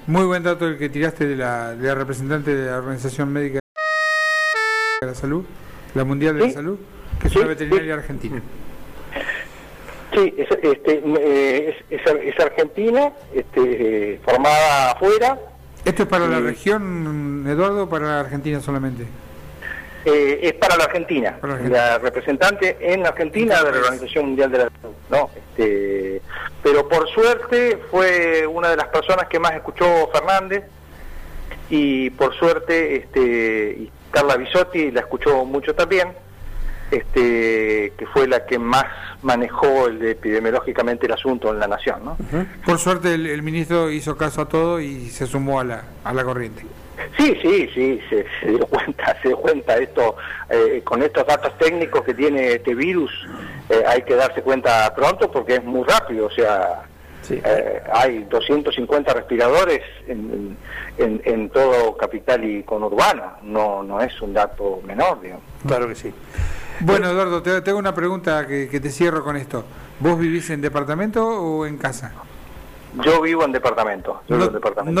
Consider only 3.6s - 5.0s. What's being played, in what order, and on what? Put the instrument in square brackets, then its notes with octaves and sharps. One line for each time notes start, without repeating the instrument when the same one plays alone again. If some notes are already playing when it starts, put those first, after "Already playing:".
[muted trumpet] D#5
A4